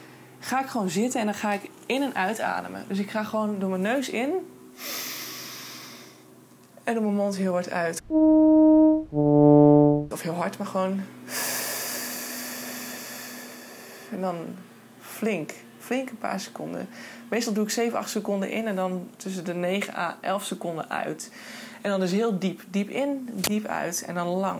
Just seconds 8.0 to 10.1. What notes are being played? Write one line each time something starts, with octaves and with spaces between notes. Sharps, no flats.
D#4
D3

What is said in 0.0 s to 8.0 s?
Ga ik gewoon zitten en dan ga ik in en uitademen. Dus ik ga gewoon door mijn neus in. En door mijn mond heel hard uit.